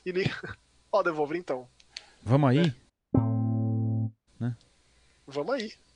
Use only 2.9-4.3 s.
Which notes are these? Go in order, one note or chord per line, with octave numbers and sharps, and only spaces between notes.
A2 C4